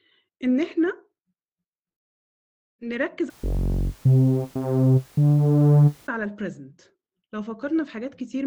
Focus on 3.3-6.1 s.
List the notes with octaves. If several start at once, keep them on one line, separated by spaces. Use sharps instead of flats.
F#1
C3
C3
D3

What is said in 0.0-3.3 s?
إن إحنا نركز